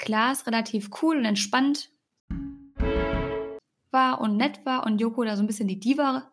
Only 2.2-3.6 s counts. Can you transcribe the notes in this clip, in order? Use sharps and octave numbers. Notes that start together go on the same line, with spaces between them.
C#4
A#3 C4 C#4 E4 A4
B3
B3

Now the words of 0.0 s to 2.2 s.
Klaas relativ cool und entspannt